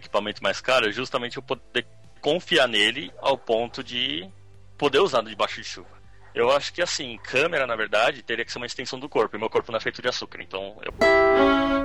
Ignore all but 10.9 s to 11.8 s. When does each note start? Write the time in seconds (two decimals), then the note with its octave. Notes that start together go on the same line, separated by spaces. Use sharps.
11.01 E4 G4 E5
11.34 C#4